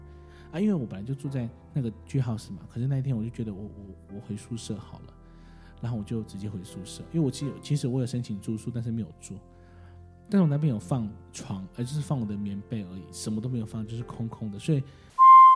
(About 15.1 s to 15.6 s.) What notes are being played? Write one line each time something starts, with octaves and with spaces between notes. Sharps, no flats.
C6